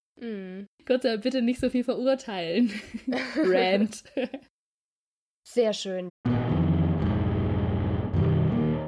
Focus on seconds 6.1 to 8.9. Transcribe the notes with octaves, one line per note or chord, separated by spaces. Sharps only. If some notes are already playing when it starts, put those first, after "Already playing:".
G#1 A#2 B3
F2 D#3 E3
F1 B1 G#2
F#2 B2 D#3 G3
D#1 D#3 A#3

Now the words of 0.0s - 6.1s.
Mm. Gott sei bitte nicht so viel verurteilen. Rant. Sehr schön.